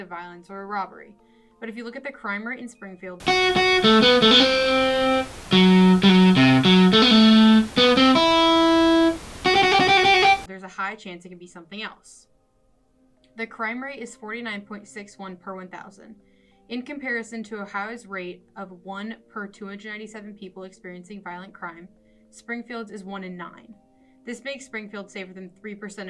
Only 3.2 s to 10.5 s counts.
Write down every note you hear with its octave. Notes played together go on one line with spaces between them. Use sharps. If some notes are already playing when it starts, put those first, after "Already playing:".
F#4
F#4
A3
B3
A3
B3
C4
F#3
G3
F#3
C3
F#3
A3
B3
A3
B3
C4
E4
F#4
G4
F#4
G4
F#4
G4
F#4
G4
F#4
G4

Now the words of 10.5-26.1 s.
there's a high chance it could be something else. The crime rate is 49.61 per 1,000, in comparison to Ohio's rate of 1 per 297 people experiencing violent crime, Springfield's is 1 in 9. This makes Springfield safer than 3%